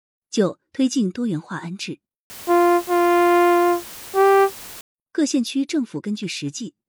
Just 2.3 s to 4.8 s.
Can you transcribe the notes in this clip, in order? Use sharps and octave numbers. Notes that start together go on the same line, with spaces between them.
F4
F4
G4